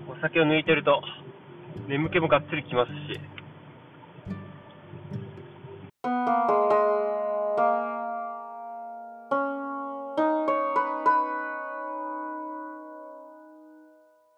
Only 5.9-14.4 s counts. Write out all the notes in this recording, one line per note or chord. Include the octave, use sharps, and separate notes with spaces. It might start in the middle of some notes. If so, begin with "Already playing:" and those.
B3
A#3
G#3
G#3
A#3
C#4
D#4
C#5
B4
B4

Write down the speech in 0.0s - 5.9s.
お酒を抜いてると、眠気もがっつりきますし。